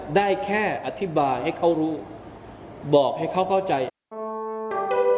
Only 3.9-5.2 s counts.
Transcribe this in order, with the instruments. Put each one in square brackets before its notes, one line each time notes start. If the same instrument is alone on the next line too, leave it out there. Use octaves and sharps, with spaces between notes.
[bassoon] A3
[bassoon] G3 [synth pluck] G4
[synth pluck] B4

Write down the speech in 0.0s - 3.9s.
ได้แค่อธิบายให้เขารู้บอกให้เขาเข้าใจ